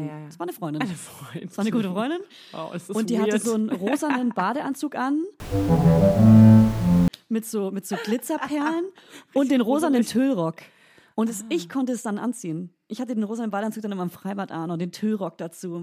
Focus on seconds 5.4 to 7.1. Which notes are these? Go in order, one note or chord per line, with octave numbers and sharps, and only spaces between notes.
G2
E2 E3
D3
E2 E3
G2 G3
A2 A3
F2 F3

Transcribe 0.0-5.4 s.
Ah, ja, ja. Das war eine Freundin. Eine Freundin. Das war eine gute Freundin. Oh, ist das und die weird. hatte so einen rosanen Badeanzug an